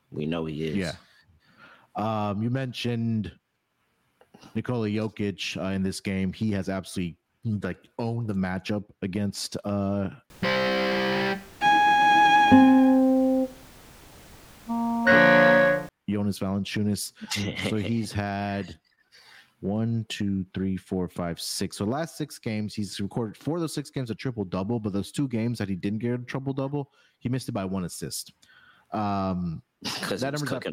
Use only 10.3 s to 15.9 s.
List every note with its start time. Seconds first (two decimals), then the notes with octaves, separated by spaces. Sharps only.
10.43 G3 C5
11.62 G#5
12.51 C4
14.69 A#3
15.07 D3 F3 C#5 F#6 A#6